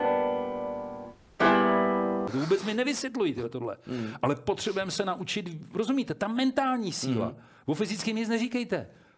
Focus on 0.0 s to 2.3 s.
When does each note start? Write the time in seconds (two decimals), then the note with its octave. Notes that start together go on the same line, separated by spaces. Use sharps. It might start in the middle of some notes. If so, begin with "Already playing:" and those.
Already playing: A#2 G3 B3 D4
1.39 A#2 G3 B3 E4 G#4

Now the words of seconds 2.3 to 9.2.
to vůbec mi nevysvětlují tohle. Hmm. Ale potřebujeme se naučit, rozumíte, ta mentální síla. Hmm. O fyzickém nic neříkejte.